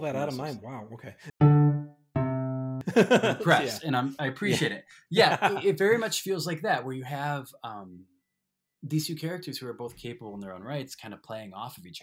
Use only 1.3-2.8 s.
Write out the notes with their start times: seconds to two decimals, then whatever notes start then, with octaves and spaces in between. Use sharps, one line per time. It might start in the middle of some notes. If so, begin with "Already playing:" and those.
1.41 D3
2.16 C3